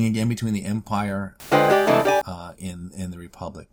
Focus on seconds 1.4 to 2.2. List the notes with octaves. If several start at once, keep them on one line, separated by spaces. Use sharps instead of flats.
D3 G#3 F4 B4 C5 G5
G#3 G4 D5
C3 E3 G#3 A3 D4
G4 D5 G#5